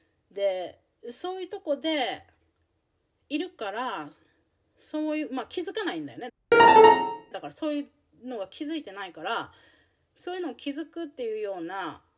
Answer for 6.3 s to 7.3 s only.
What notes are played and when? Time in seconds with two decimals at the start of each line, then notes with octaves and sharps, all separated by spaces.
6.52 A#4
6.60 A#5
6.68 A5
6.76 A4
6.84 A#5